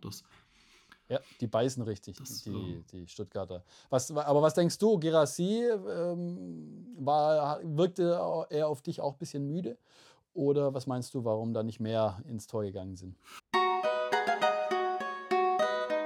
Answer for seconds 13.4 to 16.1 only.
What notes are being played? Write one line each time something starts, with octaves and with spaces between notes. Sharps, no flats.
F#4 A#5 C#6
B4 D#5
G#4 F#5 A#5
F5 G#5
D#5 F#5 A#5
F#4
C#5
F#4
B4 D#5
D#4